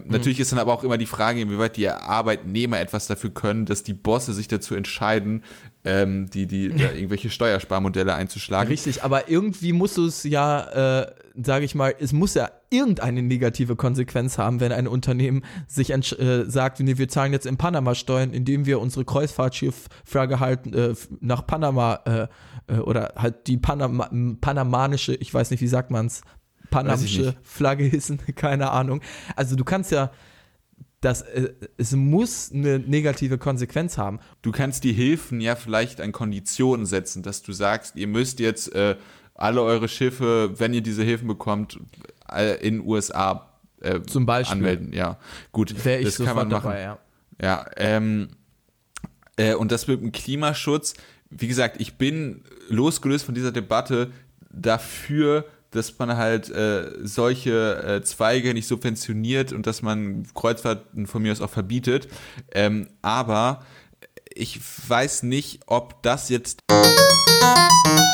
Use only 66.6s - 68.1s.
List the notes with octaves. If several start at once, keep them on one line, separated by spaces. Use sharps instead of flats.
G#2
A#4
C#5
C#6
A#4
B3
F4
B5
D#3
F#5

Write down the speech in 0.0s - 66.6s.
mhm. Natürlich ist dann aber auch immer die Frage, inwieweit die Arbeitnehmer etwas dafür können, dass die Bosse sich dazu entscheiden, ähm, die, die irgendwelche Steuersparmodelle einzuschlagen. Richtig, aber irgendwie musst du es ja, äh, sage ich mal, es muss ja irgendeine negative Konsequenz haben, wenn ein Unternehmen sich äh, sagt, nee, wir zahlen jetzt in Panama Steuern, indem wir unsere Kreuzfahrtschifffrage halt äh, nach Panama äh, äh, oder halt die Panama panamanische, ich weiß nicht, wie sagt man's, panamische Flagge hissen, keine Ahnung. Also du kannst ja das, äh, es muss eine negative Konsequenz haben. Du kannst die Hilfen ja vielleicht an Konditionen setzen, dass du sagst, ihr müsst jetzt äh, alle eure Schiffe, wenn ihr diese Hilfen bekommt, äh, in USA äh, zum Beispiel anmelden. Ja, gut, Wäre ich das kann man machen. Dabei, ja. Ja, ähm, äh, und das mit dem Klimaschutz, wie gesagt, ich bin losgelöst von dieser Debatte dafür, dass man halt äh, solche äh, Zweige nicht subventioniert und dass man Kreuzfahrten von mir aus auch verbietet. Ähm, aber ich weiß nicht, ob das jetzt